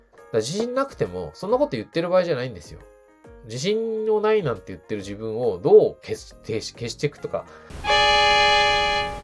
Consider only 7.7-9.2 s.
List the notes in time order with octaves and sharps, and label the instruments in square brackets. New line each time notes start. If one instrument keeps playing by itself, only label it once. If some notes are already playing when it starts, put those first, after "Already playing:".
[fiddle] G#4 D5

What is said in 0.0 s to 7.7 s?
自信なくても、そんなこと言ってる場合じゃないんですよ。自信のないなんて言ってる自分をどう消し消していくとか、